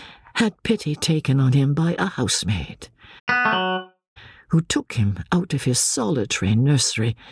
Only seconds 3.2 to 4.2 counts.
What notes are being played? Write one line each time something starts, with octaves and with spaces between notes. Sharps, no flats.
B3
A3
F#3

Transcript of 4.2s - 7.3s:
who took him out of his solitary nursery